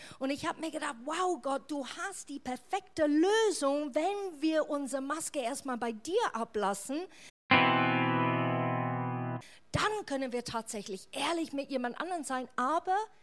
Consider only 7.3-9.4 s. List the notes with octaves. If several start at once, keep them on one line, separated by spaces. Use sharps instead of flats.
B2 E3 B3 C4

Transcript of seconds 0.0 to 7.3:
Und ich habe mir gedacht, wow Gott, du hast die perfekte Lösung, wenn wir unsere Maske erstmal bei dir ablassen,